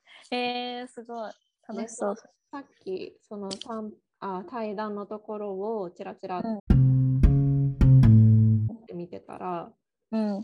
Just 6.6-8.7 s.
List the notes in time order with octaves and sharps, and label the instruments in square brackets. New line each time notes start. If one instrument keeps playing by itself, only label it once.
[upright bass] C3
C#3
C3
A2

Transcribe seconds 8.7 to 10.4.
て見てたら、うん。